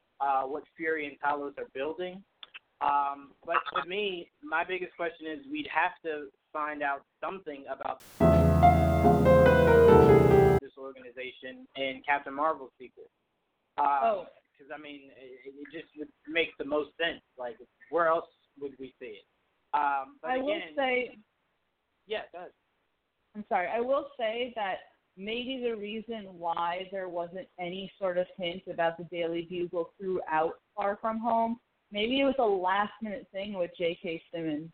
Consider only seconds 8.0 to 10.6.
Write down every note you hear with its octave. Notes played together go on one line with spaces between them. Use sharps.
E2 C#3 F3 G#3 E5
F5
E2 C#3 F3 G#3 F5
C5
B4
A#4
D2 C3 E3 G3 A4
G#4
G4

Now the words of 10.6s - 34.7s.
this organization in Captain Marvel's sequel. Um, oh. Because I mean, it, it just would make the most sense. Like, where else would we see it? Um, but I again, will say. Yeah, it does. I'm sorry. I will say that maybe the reason why there wasn't any sort of hint about the Daily Bugle throughout Far From Home, maybe it was a last minute thing with J.K. Simmons.